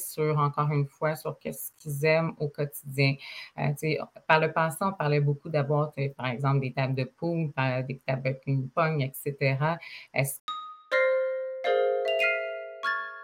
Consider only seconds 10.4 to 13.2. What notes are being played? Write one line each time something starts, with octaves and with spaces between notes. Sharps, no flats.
D#6
C5 D5 C6 F6 A#6 C7
G#4 A#4 C5 D5 F5
E5 F7
F6 B6 C7 D#7 F7
C#6 F6 G#6 A6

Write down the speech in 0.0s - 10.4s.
sur, encore une fois, sur ce qu'ils aiment au quotidien. par le passé, on parlait beaucoup d'avoir, par exemple, des tables de poule, des tables de ping-pong, etc. Est-ce